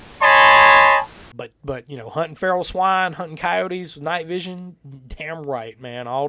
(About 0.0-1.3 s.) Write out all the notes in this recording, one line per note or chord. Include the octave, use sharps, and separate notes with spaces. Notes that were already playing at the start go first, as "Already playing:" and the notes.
C#5 D#5 G#5 A5 B5 C6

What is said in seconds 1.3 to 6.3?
but but you know, hunting feral swine, hunting coyotes with night vision, damn right, man, all